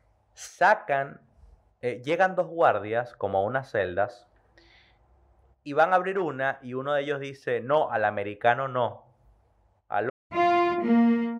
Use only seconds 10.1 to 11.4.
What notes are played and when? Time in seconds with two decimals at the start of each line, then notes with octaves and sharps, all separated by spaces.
10.33 F4
10.82 A#3